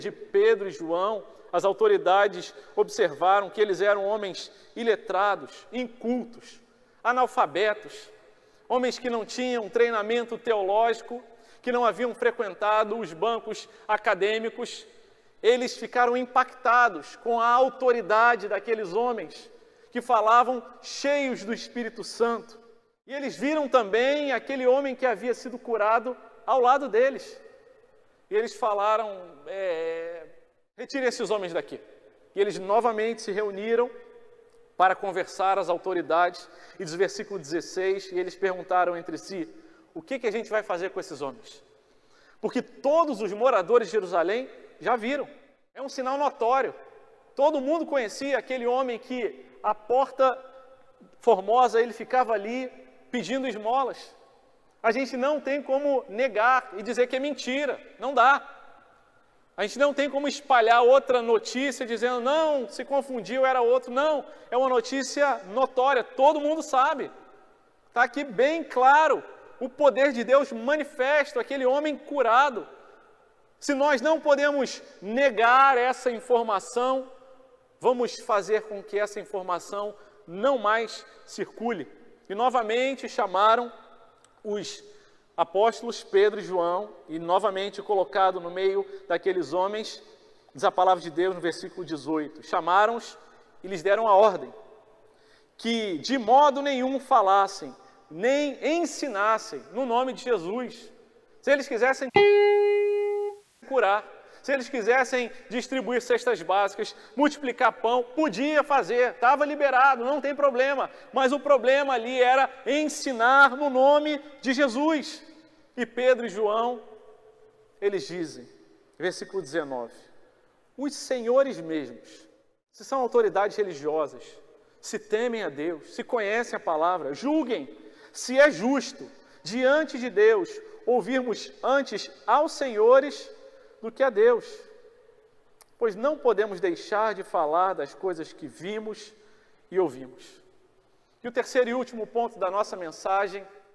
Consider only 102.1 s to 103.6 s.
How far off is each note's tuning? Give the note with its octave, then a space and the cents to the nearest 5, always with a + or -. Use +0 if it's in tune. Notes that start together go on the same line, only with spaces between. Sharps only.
G#4 -20